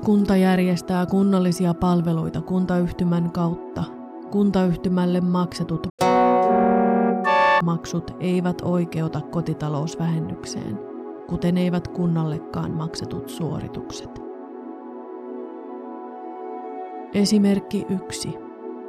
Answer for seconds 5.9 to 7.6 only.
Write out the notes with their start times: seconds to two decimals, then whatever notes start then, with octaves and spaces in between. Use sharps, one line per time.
6.01 F#3 B3
6.44 G3 A#3
7.25 C#5 D5 A5